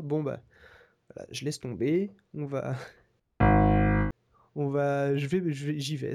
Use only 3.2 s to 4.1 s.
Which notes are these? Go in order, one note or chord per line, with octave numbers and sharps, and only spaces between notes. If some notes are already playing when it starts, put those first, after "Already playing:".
G#1